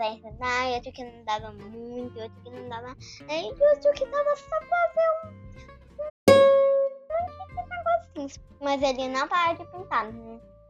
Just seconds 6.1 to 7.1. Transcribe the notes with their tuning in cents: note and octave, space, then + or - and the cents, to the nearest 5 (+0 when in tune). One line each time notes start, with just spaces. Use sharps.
C#5 -20